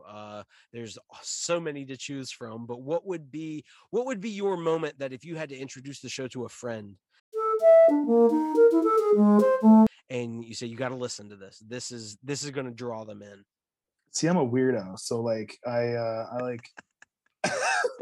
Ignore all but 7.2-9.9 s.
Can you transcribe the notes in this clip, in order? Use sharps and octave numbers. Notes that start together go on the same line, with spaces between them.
A4
E5
D4
A#3
D#4
A#4
E4
A4
G#4
G#3
C5
A3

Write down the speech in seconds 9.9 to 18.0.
and you say you got to listen to this this is this is going to draw them in See, I'm a weirdo. So like I uh I like